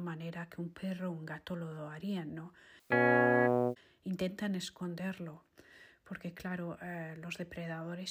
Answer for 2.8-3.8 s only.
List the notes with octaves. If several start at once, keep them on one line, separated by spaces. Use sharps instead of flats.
B2 C#4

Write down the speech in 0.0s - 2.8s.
manera que un perro o un gato lo harían, ¿no?